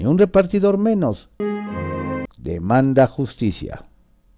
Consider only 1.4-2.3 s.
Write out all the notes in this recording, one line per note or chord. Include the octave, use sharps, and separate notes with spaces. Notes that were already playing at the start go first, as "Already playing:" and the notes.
Already playing: G#3 G#4
F2 D#3 G#3 C4 C5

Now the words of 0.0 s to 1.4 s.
un repartidor menos